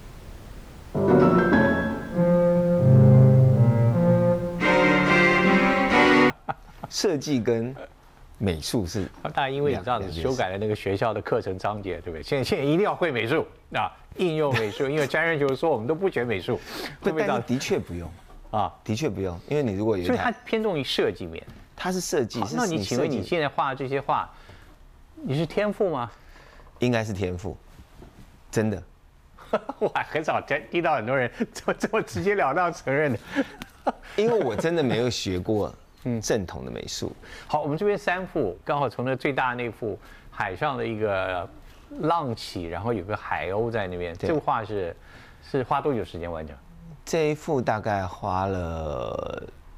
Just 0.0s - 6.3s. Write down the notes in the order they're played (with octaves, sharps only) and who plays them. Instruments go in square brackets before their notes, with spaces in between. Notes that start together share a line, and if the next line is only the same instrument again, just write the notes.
[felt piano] G1 G3
F#3 A#3 B3 D4 F#4
A#1 E6
G6
F1 A3 C#4 G#6
[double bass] F3
G#2 C3
A#2
F3
[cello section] D3 F#3 D#4 A#4 C5
F#3 F4 G4 C5
G3 C4 C#4
D3 B3 D4 F#4 A#4 B4